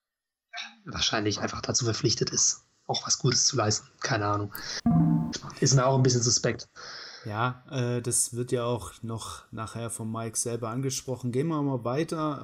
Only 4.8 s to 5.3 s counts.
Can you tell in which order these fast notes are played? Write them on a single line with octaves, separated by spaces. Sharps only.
A#3 E3 C4 D4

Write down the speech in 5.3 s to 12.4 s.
Ist mir auch ein bisschen suspekt. Ja, äh, das wird ja auch noch nachher von Mike selber angesprochen. Gehen wir mal weiter.